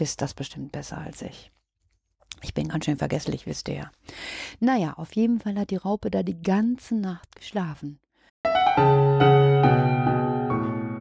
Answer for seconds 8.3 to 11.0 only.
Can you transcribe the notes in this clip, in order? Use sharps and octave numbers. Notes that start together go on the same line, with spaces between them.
E5
F#5
G5
C#3 A5
C#3 F#5
B2 G5
B2 G5
A2 C#6